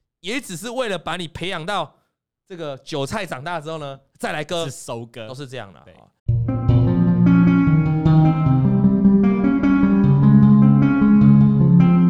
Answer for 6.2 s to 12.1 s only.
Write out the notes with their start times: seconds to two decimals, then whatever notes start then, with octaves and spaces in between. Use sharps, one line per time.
6.28 A#2
6.48 C4
6.68 A#2
6.87 F3
7.07 F3
7.26 C#4
7.47 C#4
7.67 D#3
7.85 D#3
8.05 D#3
8.25 C4
8.46 C3
8.65 G3
8.84 G3
9.05 G3
9.23 A#3
9.44 C#4
9.63 C#4
9.83 G3
10.03 C#3
10.23 G#3
10.42 C#3
10.62 C4
10.82 C#4
11.01 G#3
11.21 C#3
11.41 C#3
11.60 F3
11.80 C4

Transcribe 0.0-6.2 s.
也只是为了把你培养到这个韭菜长大之后呢，再来割收割，都是这样的啊。